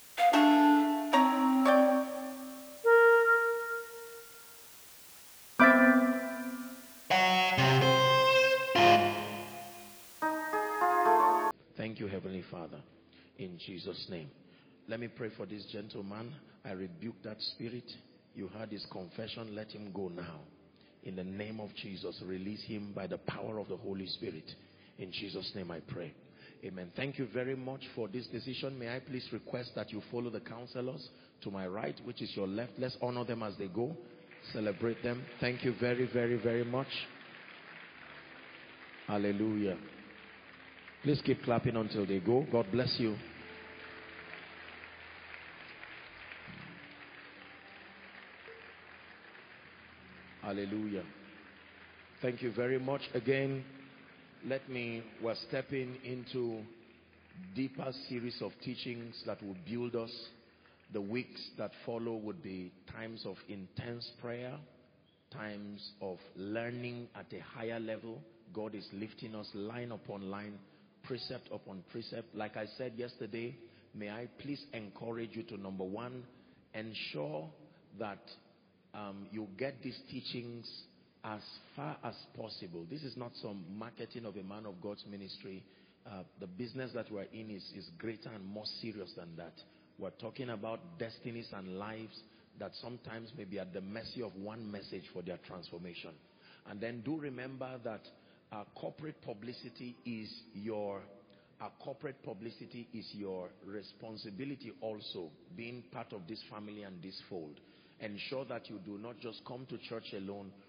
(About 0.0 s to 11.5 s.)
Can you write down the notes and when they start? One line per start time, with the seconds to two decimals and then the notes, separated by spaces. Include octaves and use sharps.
0.18 B3 F5
0.33 A3 D4 G#4 A4
1.13 C4 D#4 C#5 A#5
1.65 C#5 D5 G5
2.84 A#4
5.60 B3 C4 E5 B5 D6 G6 A6
7.11 C#5 F#5
7.58 C3
7.82 C5
8.76 G#2 F4
10.22 D#4
10.53 G#4
10.81 F4
11.05 A3
11.20 C#5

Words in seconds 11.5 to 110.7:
Thank you, Heavenly Father. In Jesus' name. Let me pray for this gentleman. I rebuke that spirit. You heard his confession. Let him go now. In the name of Jesus, release him by the power of the Holy Spirit. In Jesus' name I pray. Amen. Thank you very much for this decision. May I please request that you follow the counselors to my right, which is your left. Let's honor them as they go. Celebrate them. Thank you very, very, very much. Hallelujah. Please keep clapping until they go. God bless you. Hallelujah. Thank you very much again let me, we're stepping into deeper series of teachings that will build us. The weeks that follow would be times of intense prayer, times of learning at a higher level. God is lifting us line upon line, precept upon precept. Like I said yesterday, may I please encourage you to number one, ensure that um, you get these teachings as far as possible. This is not some marketing of a man of God's ministry. Uh, the business that we're in is, is greater and more serious than that. We're talking about destinies and lives that sometimes may be at the mercy of one message for their transformation. And then do remember that our corporate publicity is your our corporate publicity is your responsibility also being part of this family and this fold ensure that you do not just come to church alone